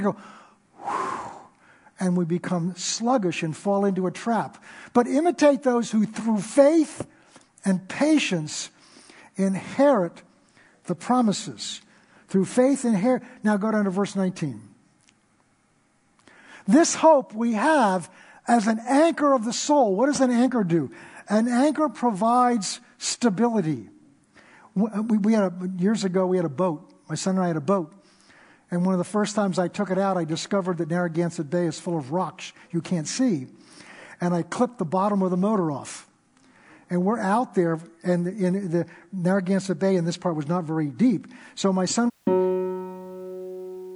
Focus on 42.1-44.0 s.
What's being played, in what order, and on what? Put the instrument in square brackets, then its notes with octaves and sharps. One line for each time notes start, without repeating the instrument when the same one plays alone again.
[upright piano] F#3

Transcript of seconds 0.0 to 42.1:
to go, and we become sluggish and fall into a trap. But imitate those who, through faith and patience, inherit the promises. Through faith, inherit. Now go down to verse 19. This hope we have as an anchor of the soul. What does an anchor do? An anchor provides stability. Uh, we, we had a, years ago, we had a boat. My son and I had a boat. And one of the first times I took it out, I discovered that Narragansett Bay is full of rocks you can't see. And I clipped the bottom of the motor off. And we're out there, and in the Narragansett Bay, and this part was not very deep. So my son